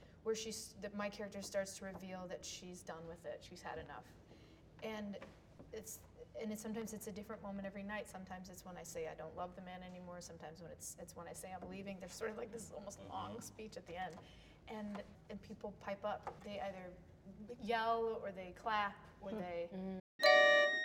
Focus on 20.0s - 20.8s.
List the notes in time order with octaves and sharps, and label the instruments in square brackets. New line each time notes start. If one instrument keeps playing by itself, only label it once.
[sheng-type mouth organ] D5 [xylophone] D#5 F#5 [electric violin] A#6